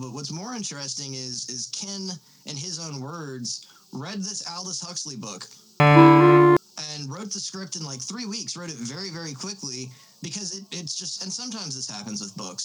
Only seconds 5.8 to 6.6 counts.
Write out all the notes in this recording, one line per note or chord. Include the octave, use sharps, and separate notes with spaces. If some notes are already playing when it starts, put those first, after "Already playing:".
Already playing: D3
E4
F4